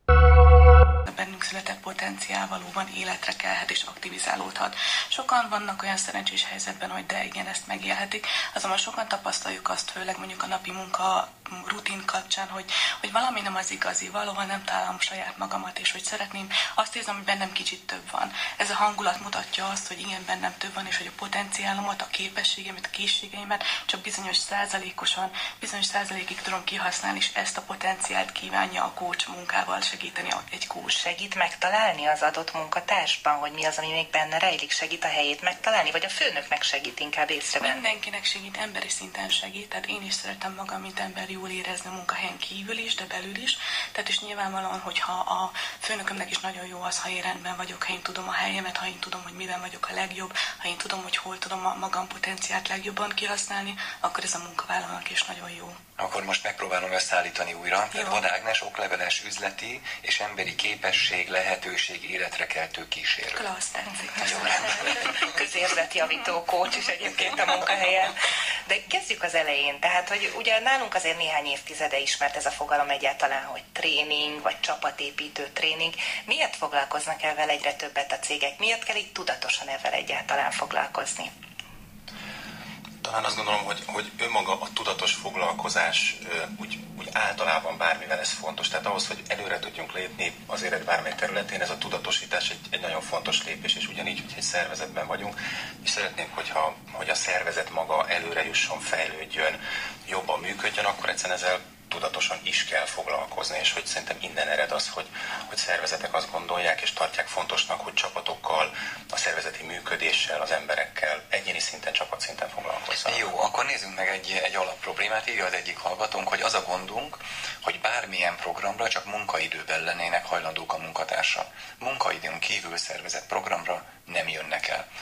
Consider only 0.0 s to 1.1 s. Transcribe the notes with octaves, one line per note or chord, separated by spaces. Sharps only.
D2 B4 F#5 C#6 E6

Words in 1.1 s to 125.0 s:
a bennünk született potenciál valóban életre kelhet és aktivizálódhat. Sokan vannak olyan szerencsés helyzetben, hogy de igen, ezt megélhetik, azonban sokan tapasztaljuk azt, főleg mondjuk a napi munka rutin kapcsán, hogy, hogy valami nem az igazi, valóban nem találom saját magamat, és hogy szeretném, azt érzem, hogy bennem kicsit több van. Ez a hangulat mutatja azt, hogy igen, bennem több van, és hogy a potenciálomat, a képességemet, a készségeimet csak bizonyos százalékosan, bizonyos százalékig tudom kihasználni, és ezt a potenciált kívánja a coach munkával segíteni egy coach. Segít megtalálni az adott munkatársban, hogy mi az, ami még benne rejlik, segít a helyét megtalálni, vagy a főnöknek segít inkább észrevenni? Mindenkinek segít, emberi szinten segít, tehát én is szeretem magam, mint ember jól érezni a munkahelyen kívül is, de belül is. Tehát is nyilvánvalóan, hogyha a főnökömnek is nagyon jó az, ha én rendben vagyok, ha én tudom a helyemet, ha én tudom, hogy miben vagyok a legjobb, ha én tudom, hogy hol tudom a magam potenciált legjobban kihasználni, akkor ez a munkavállalónak is nagyon jó. Akkor most megpróbálom összeállítani újra. Tehát Van Ágnes okleveles üzleti és emberi képesség, lehetőség, életre keltő kísérő. Klassz, tetszik. Jó, Közérzetjavító kócs is egyébként a munkahelyen. De kezdjük az elején. Tehát, hogy ugye nálunk azért néhány évtizede ismert ez a fogalom egyáltalán, hogy tréning, vagy csapatépítő tréning. Miért foglalkoznak ezzel egyre többet a cégek? Miért kell így tudatosan ezzel egyáltalán foglalkozni? Talán azt gondolom, hogy, hogy önmaga a tudatos foglalkozás úgy, úgy általában bármivel ez fontos. Tehát ahhoz, hogy előre tudjunk lépni azért egy bármely területén, ez a tudatosítás egy, egy nagyon fontos lépés, és ugyanígy, hogy egy szervezetben vagyunk, és szeretnénk, hogyha, hogy a szervezet maga előre jusson, fejlődjön, jobban működjön, akkor egyszerűen ezzel tudatosan is kell foglalkozni, és hogy szerintem innen ered az, hogy, hogy szervezetek azt gondolják és tartják fontosnak, hogy csapatokkal, a szervezeti működéssel, az emberekkel egyéni szinten, csapatszinten foglalkozzanak. Jó, akkor nézzünk meg egy, egy alapproblémát, írja az egyik hallgatónk, hogy az a gondunk, hogy bármilyen programra csak munkaidőben lennének hajlandók a munkatársa. Munkaidőn kívül szervezett programra nem jönnek el.